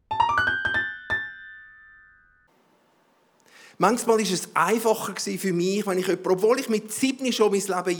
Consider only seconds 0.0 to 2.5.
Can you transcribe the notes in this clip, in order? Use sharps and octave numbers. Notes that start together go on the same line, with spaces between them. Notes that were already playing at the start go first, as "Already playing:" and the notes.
A5
A#5
D6
F#6
G6
G6
A6
A6